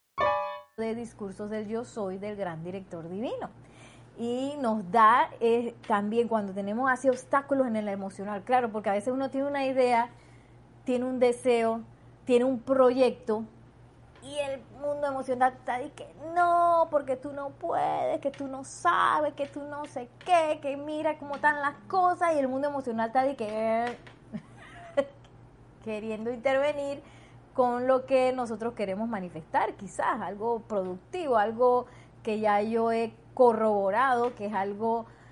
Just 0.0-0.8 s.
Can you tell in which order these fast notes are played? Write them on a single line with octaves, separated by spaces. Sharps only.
C#6 D5 B5 G#5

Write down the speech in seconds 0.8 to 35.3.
de Discursos del Yo Soy del gran director divino. Y nos da eh, también cuando tenemos así obstáculos en el emocional, claro, porque a veces uno tiene una idea, tiene un deseo, tiene un proyecto y el mundo emocional está de que no, porque tú no puedes, que tú no sabes, que tú no sé qué, que mira cómo están las cosas y el mundo emocional está de que queriendo intervenir con lo que nosotros queremos manifestar, quizás algo productivo, algo que ya yo he corroborado, que es algo